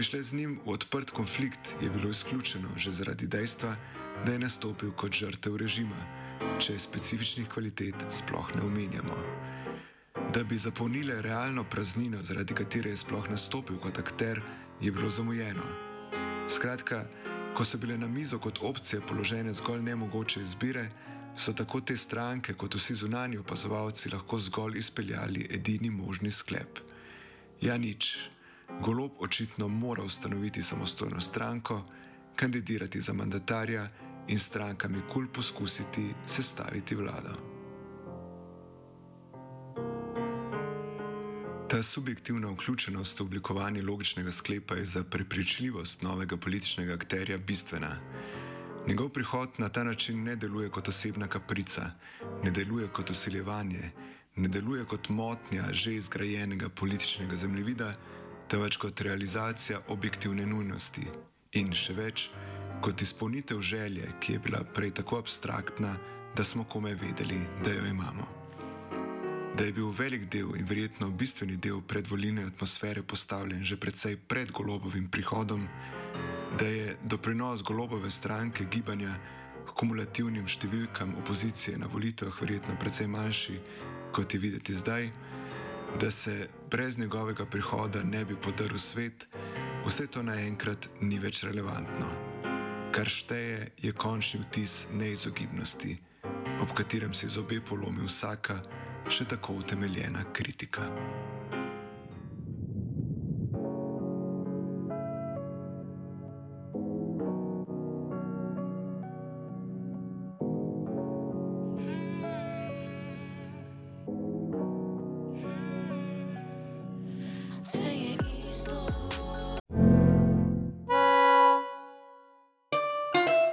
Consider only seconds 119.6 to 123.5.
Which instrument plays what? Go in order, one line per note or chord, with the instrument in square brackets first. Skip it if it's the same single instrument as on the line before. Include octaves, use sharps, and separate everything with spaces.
[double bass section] F1 A2 C#3 F3 A3 B3
[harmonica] C#4 B4
[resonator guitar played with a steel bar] D5
F4
E5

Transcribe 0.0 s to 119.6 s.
šle z njim v odprt konflikt, je bilo izključeno že zaradi dejstva, da je nastopil kot žrtev režima, če specifičnih kvalitet sploh ne omenjamo. Da bi zapolnile realno praznino, zaradi katere je sploh nastopil kot akter, je bilo zamujeno. Skratka, Ko so bile na mizo kot opcije položene zgolj nemogoče izbire, so tako te stranke kot vsi zunani opazovalci lahko zgolj izpeljali edini možni sklep. Ja, nič. Golob očitno mora ustanoviti samostojno stranko, kandidirati za mandatarja in strankami kul poskusiti sestaviti vlado. Ta subjektivna vključenost v oblikovanje logičnega sklepa je za prepričljivost novega političnega akterja bistvena. Njegov prihod na ta način ne deluje kot osebna kaprica, ne deluje kot usiljevanje, ne deluje kot motnja že izgrajenega političnega zemljevida, temveč kot realizacija objektivne nujnosti in še več kot izpolnitev želje, ki je bila prej tako abstraktna, da smo kome vedeli, da jo imamo da je bil velik del in verjetno bistveni del predvoljene atmosfere postavljen že predvsej pred golobovim prihodom, da je doprinos golobove stranke gibanja k kumulativnim številkam opozicije na volitvah verjetno precej manjši, kot je videti zdaj, da se brez njegovega prihoda ne bi podaril svet, vse to naenkrat ni več relevantno. Kar šteje je končni vtis neizogibnosti, ob katerem se zobe polomi vsaka, še tako utemeljena kritika.